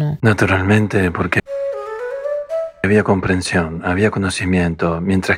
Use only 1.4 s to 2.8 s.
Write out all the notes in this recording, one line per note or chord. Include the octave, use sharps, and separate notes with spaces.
C#5
G#4
A4
B4
C#5
D5
E5